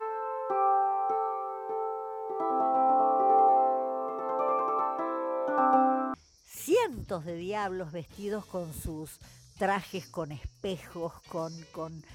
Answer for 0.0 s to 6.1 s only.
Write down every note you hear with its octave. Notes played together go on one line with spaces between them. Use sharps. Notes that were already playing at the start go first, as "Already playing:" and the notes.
Already playing: A4 C5
G4
A4
A4
G4
E4
C4
A3
C4
D4
A3
G4
A4
C5
A4
C5
A4
C5
D5
C5
C5
A4
A4
E4
D4
C4
C4